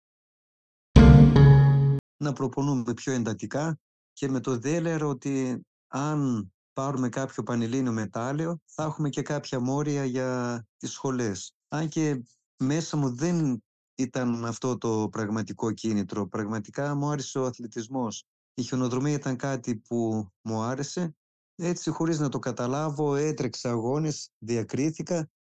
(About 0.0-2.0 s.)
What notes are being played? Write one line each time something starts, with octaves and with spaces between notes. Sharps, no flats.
C2 D3 A#3
C#3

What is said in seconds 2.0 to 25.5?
να προπονούμε πιο εντατικά και με το δέλερο ότι αν πάρουμε κάποιο πανελλήνιο μετάλλιο θα έχουμε και κάποια μόρια για τις σχολές. Αν και μέσα μου δεν ήταν αυτό το πραγματικό κίνητρο. Πραγματικά μου άρεσε ο αθλητισμός. Η χιονοδρομία ήταν κάτι που μου άρεσε. Έτσι, χωρίς να το καταλάβω, έτρεξα αγώνες, διακρίθηκα,